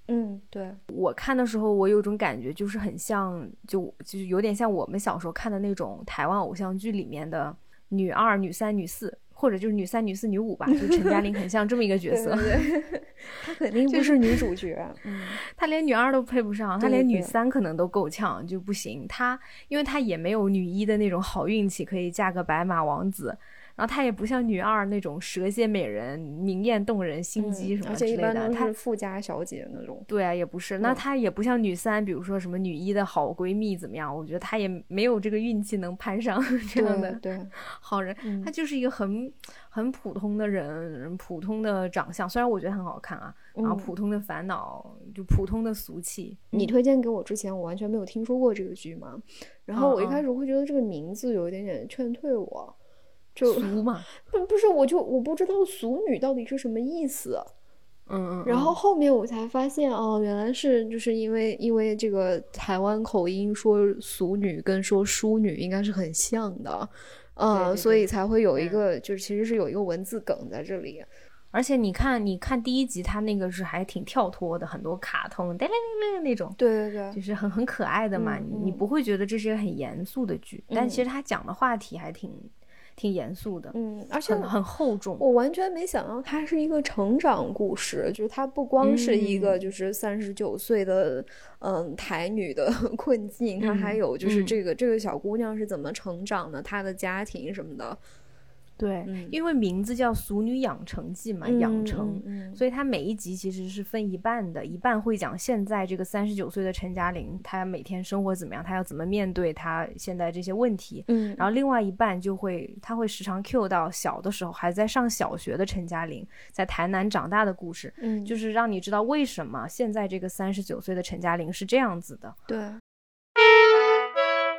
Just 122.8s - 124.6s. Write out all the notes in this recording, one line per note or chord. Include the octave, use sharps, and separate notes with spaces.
A4 A#4
B3
E4 C#5